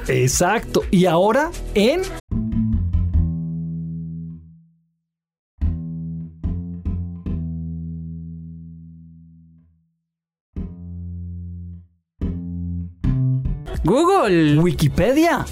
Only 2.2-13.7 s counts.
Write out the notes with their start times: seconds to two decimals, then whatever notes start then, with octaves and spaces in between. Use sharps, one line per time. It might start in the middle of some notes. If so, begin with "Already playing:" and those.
2.31 A2
2.52 A2
2.73 F2
2.93 F2
3.13 E2
5.61 E2
6.44 F2
6.85 F2
7.26 E2
10.56 F2
12.21 F2
13.04 C3
13.45 D3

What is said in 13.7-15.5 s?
Google. Wikipedia.